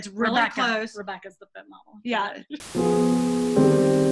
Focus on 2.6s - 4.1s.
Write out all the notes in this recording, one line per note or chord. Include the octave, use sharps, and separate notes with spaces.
F3 B3 F4 G#4
D#3 G3 C4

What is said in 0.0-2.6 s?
It's really Rebecca. close. Rebecca's the fit model. Yeah,